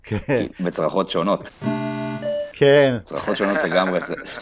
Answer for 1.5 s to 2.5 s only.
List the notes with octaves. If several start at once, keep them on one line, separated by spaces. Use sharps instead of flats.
C3 A3 D4
D5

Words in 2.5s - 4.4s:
כן. צרחות שונות לגמרי.